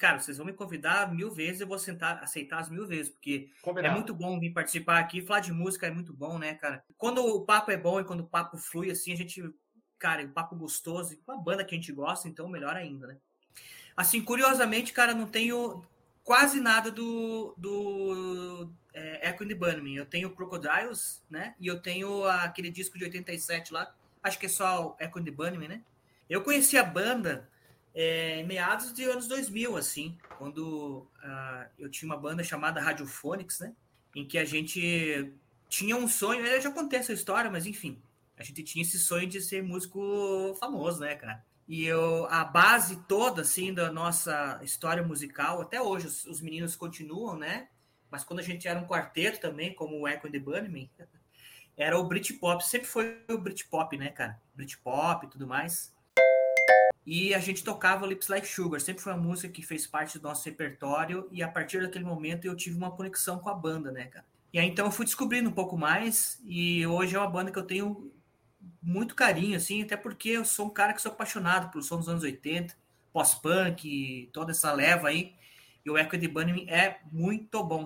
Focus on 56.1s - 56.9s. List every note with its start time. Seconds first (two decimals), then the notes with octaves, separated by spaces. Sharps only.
56.17 C5 E5 C7
56.57 C7
56.68 C5 D#5 F#5 A6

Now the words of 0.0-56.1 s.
Cara, vocês vão me convidar mil vezes, eu vou sentar, aceitar as mil vezes, porque Combinado. é muito bom vir participar aqui. Falar de música é muito bom, né, cara? Quando o papo é bom e quando o papo flui, assim, a gente. Cara, o papo gostoso, e com a banda que a gente gosta, então melhor ainda, né? Assim, curiosamente, cara, não tenho quase nada do, do é, Echo and the Bunnymen. Eu tenho Crocodiles, né? E eu tenho aquele disco de 87 lá. Acho que é só Echo and the Bunnymen, né? Eu conheci a banda é, meados de anos 2000, assim, quando uh, eu tinha uma banda chamada Radiophonics, né? Em que a gente tinha um sonho, eu já contei essa história, mas enfim, a gente tinha esse sonho de ser músico famoso, né, cara? E eu, a base toda, assim, da nossa história musical, até hoje os, os, meninos continuam, né? Mas quando a gente era um quarteto também, como o Echo and the Bunnymen, era o Britpop. Sempre foi o Britpop, né, cara? Britpop e tudo mais.